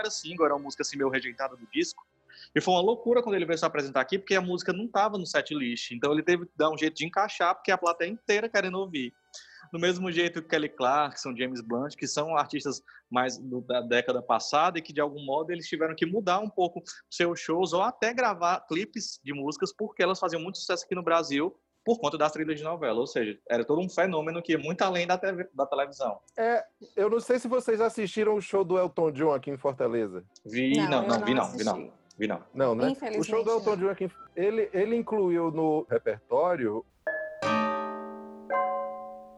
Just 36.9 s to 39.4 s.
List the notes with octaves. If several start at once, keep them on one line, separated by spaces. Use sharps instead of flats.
D#5
A3 D#4 G4 C#5
C#5 F#5 C6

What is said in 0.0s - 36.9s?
era single, era uma música assim meio rejeitada do disco. E foi uma loucura quando ele veio se apresentar aqui, porque a música não estava no set list. Então ele teve que dar um jeito de encaixar, porque a plateia inteira querendo ouvir. Do mesmo jeito que Kelly Clarkson, James Blunt, que são artistas mais do- da década passada e que de algum modo eles tiveram que mudar um pouco seus shows ou até gravar clipes de músicas porque elas faziam muito sucesso aqui no Brasil por conta das trilhas de novela. Ou seja, era todo um fenômeno que ia muito além da, TV da televisão. É, eu não sei se vocês assistiram o show do Elton John aqui em Fortaleza. Vi, Não, não, não, não vi não, vi não, vi não. Não, né? O show do Elton. John aqui, ele, ele incluiu no repertório